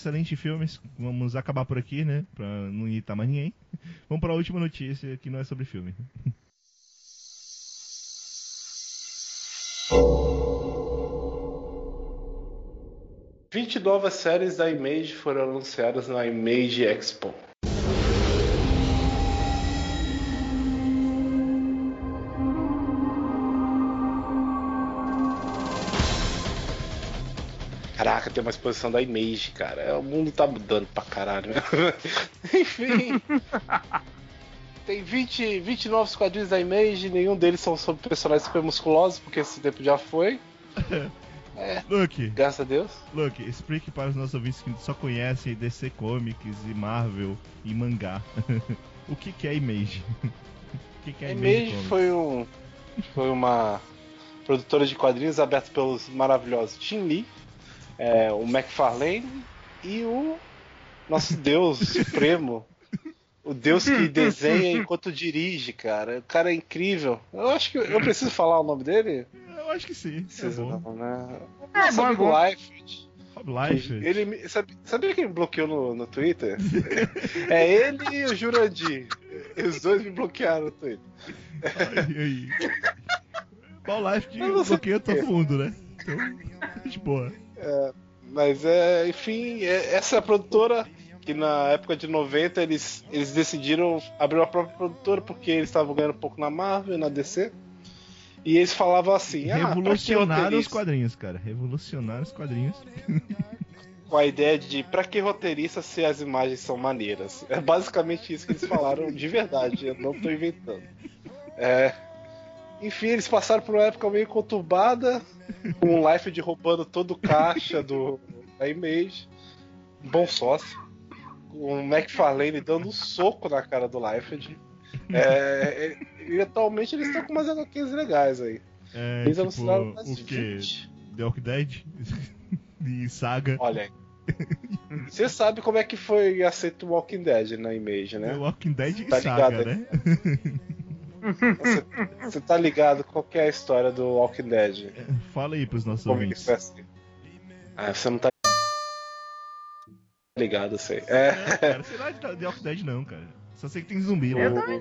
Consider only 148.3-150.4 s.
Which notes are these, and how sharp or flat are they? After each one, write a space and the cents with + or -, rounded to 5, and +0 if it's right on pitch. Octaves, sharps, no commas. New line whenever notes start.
D5 +30